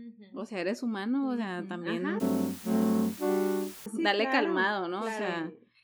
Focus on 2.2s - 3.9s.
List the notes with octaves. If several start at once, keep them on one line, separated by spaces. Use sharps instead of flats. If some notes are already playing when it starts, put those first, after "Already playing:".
Already playing: G2 F#3 A3 C4
G2 F#3 A3 C4
G3 D4 F#4